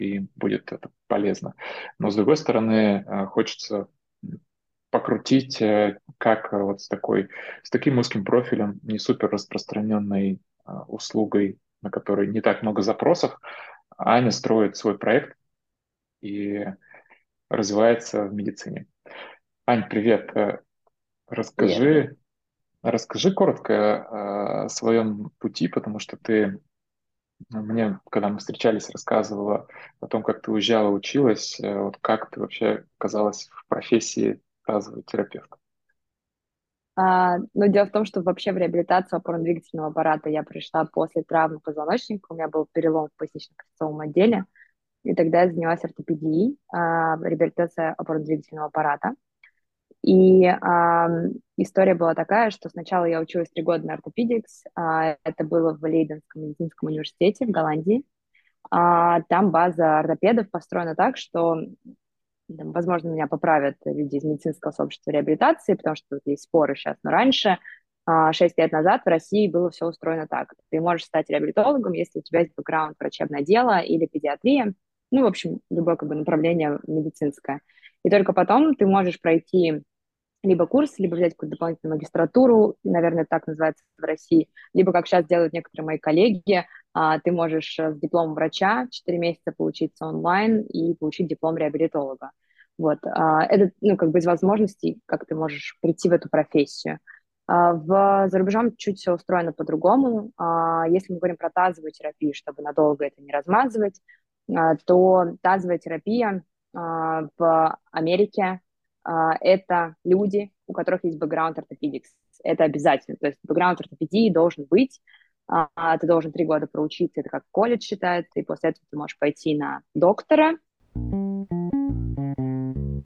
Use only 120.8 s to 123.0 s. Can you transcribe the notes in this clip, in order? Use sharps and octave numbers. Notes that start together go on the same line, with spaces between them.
A#1
G3
F3
C#4
A#1
C#3
C3
C#2